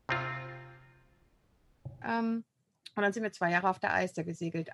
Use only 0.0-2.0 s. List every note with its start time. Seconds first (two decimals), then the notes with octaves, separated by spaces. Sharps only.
0.09 C3 C4 F4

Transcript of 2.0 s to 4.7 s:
Ähm, und dann sind wir zwei Jahre auf der Alster gesegelt.